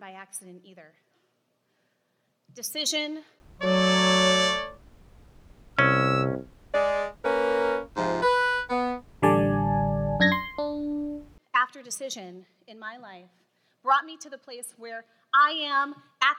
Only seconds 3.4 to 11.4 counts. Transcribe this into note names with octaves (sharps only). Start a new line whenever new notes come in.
F#3 A3 C#5 D5
C2 C3 C#4 E6
G#3 D5
A#3 C#4 A#4 B4
G#2 C3 F3
B4
B3
A1 D3 G3 D5 G#5 A5
F#2 D4 G#6 A#6
C6
D4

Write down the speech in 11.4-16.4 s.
after decision in my life brought me to the place where I am at